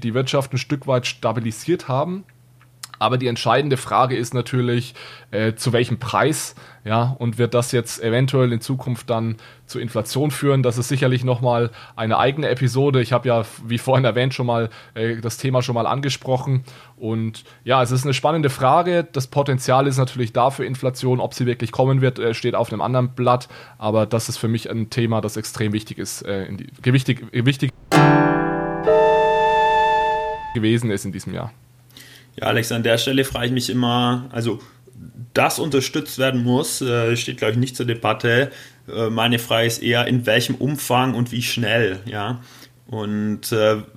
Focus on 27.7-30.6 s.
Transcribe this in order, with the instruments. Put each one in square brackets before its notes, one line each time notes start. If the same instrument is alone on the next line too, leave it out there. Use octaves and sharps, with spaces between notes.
[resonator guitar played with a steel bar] D3 E3 G3
[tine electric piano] A4 D#5 [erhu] A5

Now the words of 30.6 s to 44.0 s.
gewesen ist in diesem Jahr. Ja, Alex, an der Stelle frage ich mich immer, also das unterstützt werden muss, äh, steht, glaube ich, nicht zur Debatte. Äh, meine Frage ist eher, in welchem Umfang und wie schnell, ja. Und äh,